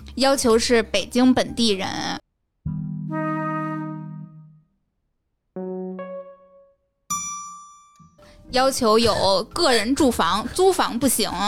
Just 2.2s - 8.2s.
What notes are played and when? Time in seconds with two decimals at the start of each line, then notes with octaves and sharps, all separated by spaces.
2.66 D#3 G3 B3
3.09 D#4
5.56 F#3
5.99 C#5
7.11 D6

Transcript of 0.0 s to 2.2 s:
要求是北京本地人。